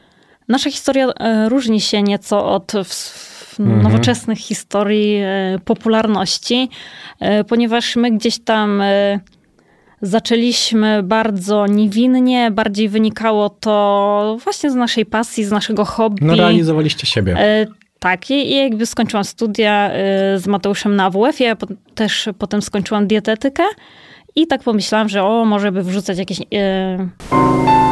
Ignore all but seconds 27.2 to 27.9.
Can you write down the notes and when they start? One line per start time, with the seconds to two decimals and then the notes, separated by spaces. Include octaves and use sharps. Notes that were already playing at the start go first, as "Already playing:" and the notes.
27.31 C2 C3 D#3 F#3 C6
27.67 A5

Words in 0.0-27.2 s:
nasza historia e, różni się nieco od Mhm. nowoczesnych historii e, popularności, ponieważ my gdzieś tam zaczęliśmy bardzo niewinnie, bardziej wynikało to właśnie z naszej pasji, z naszego hobby. No realizowaliście siebie. Tak, i, jakby skończyłam studia z Mateuszem na AWF-ie, ja też potem skończyłam dietetykę i tak pomyślałam, że o, może by wrzucać jakieś e,